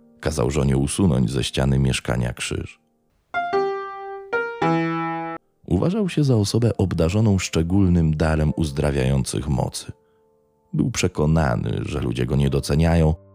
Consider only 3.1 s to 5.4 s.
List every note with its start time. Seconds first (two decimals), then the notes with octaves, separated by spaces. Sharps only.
3.34 F5
3.53 G4
4.33 A#4
4.62 E3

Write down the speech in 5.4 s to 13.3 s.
Uważał się za osobę obdarzoną szczególnym darem uzdrawiających mocy. Był przekonany, że ludzie go nie doceniają,